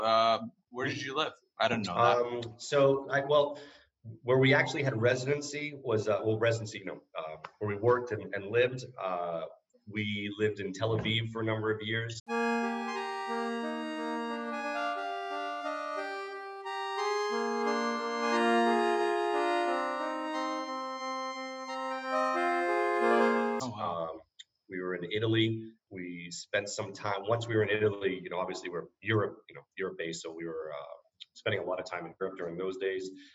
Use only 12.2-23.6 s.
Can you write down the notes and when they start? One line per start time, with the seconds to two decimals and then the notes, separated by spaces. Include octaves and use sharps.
12.29 A#3 G#5
12.63 G4
12.87 C6
12.95 G4 A#5
13.29 A#3
13.63 D#4
13.96 A#3
14.29 D4
14.52 G#5
14.63 D4
14.75 F5
14.96 G4 F5
15.30 D4
15.64 D4 D#5
15.97 G4 G5
16.31 G4
16.65 G4 A#5
16.98 G#4 C6
17.32 A#3
17.66 D4 C6
17.99 A#3
18.22 G#5
18.32 F4 A#5
18.66 G#4
18.99 F4
19.33 D4
19.67 C4
19.99 D#4
20.33 C4 C6
20.67 C4
21.00 C4
21.35 C4
21.67 C4 A#5
21.90 G5
22.01 C4
22.12 D#5
22.35 F4 C5
22.68 G#4
23.01 A#3 C5
23.10 D5
23.20 C5
23.35 G#4